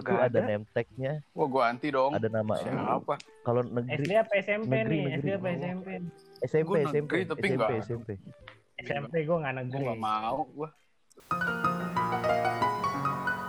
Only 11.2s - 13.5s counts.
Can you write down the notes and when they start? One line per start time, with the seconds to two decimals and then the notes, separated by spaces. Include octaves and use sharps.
11.31 F3 D#6
11.41 F#6
11.47 A#3 F6
11.64 F3 D#6
11.80 B1
11.96 A#2 B5
12.12 A#3 F#5
12.24 D#5
12.28 A#3 F5
12.45 A#2 F#5
12.61 G#3 B5
12.78 F#1
12.84 C#6
12.94 C#3
13.05 D#6
13.10 F#1
13.27 F#6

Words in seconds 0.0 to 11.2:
itu ada ada. name tag-nya Wah gue anti dong. ada nama Siapa? kalau SD negeri apa SMP Negeri, nih? negeri. SD apa SMP? SMP Gua SMP negeri, tapi SMP SMP SMP gue nggak Gue negeri. gak mau gue.